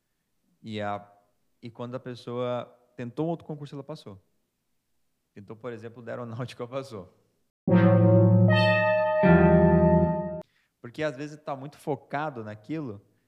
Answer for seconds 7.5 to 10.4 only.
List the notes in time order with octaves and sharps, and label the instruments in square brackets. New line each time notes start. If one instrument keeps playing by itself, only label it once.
[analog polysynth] A2 F3 F#3
D#5 A5
[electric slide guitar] E2 F3 G3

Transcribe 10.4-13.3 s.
Porque às vezes está muito focado naquilo